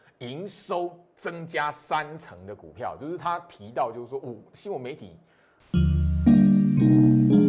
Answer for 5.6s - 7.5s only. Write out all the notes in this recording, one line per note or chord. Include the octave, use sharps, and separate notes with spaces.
D#2 D3 F3
D3 G3 A#3 D4
C3 G3 A#3 D#4
F3 G#3 D4 G#4